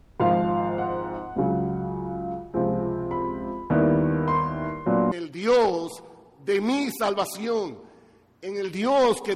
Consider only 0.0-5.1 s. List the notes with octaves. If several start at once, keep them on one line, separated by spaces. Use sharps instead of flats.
G#1 G#2 F3 F5
F#5
C#2 C#3 F#3
C#2 C3 F3 G#3 C4
B5
D#2 D#3 G3 B3 E4
C6
A#2 F#3 B3 D4